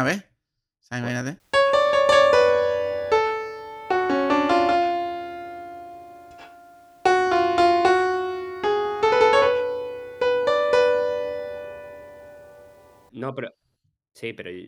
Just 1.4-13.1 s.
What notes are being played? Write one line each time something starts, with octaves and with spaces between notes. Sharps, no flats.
C#5
D5
C#5
D5
C#5
B4
A4
F#4
C#4
D4
F4
F4
F#4
F4
F4
F#4
G#4
A4
B4
A4
C#5
B4
B4
D5
B4